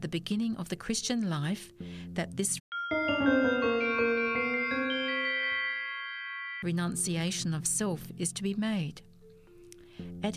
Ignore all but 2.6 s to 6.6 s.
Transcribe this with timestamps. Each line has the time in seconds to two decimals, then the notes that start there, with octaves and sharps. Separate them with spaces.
2.72 F6
2.91 D#4 C7
3.08 D4 F7
3.20 C#4
3.26 C4 G6
3.44 B3 G6
3.62 A#3 C#6
3.81 D7
3.98 A#3 C#6
4.17 D7
4.35 B3 C7
4.54 C7
4.71 C4 G#6
4.90 G7
5.08 B6
5.25 B6
5.43 B6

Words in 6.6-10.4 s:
renunciation of self is to be made. At